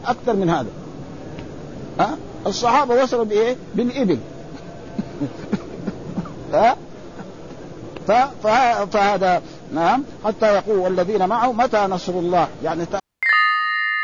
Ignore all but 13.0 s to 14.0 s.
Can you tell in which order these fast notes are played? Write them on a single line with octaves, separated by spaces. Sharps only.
C7 A#6 A6 D#6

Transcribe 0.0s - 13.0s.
أكثر من هذا. ها؟ الصحابة وصلوا بإيه؟ بالإبل. ها؟ فهذا نعم. حتى يقول والذين معه متى نصر الله؟ يعني